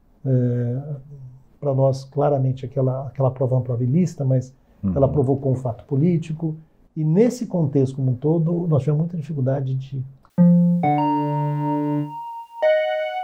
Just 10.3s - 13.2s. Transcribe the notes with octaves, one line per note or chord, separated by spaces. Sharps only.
F3
D3 F#5
A#5
D#5 F#5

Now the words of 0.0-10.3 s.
é, para nós, claramente, aquela, aquela prova é ilícita, mas uhum. ela provocou um fato político e nesse contexto como um todo, nós tivemos muita dificuldade de,